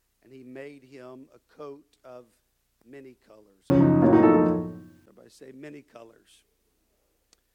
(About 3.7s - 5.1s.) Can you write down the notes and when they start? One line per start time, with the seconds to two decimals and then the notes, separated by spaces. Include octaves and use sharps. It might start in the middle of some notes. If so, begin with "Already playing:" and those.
Already playing: F#2 C#3 F3 C#4
3.80 D#4
4.02 A2 F#3 A#3 C#4 F4
4.12 D#4 F#4
4.23 F4 A4
4.33 F4 A4